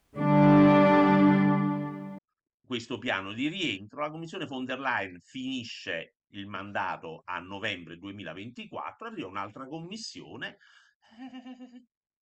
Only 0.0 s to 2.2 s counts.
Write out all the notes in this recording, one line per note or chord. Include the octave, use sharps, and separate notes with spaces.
D3 G3 D4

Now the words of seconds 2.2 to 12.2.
questo piano di rientro. La Commissione von der Leyen finisce il mandato a novembre 2024, arriva un'altra commissione.